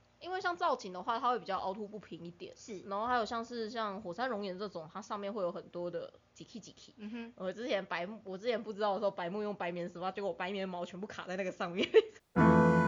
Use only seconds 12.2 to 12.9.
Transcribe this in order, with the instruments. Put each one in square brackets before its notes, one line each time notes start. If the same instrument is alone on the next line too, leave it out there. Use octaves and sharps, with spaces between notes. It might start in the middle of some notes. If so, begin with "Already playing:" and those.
[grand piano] F2 E3 A3 [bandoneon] B4